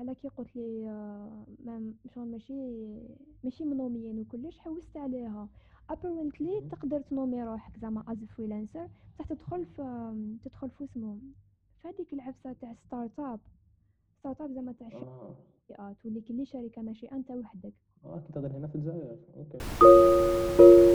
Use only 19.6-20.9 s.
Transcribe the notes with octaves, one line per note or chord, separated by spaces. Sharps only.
F4 A#4 C#5 D#6
F4 A#4 C#5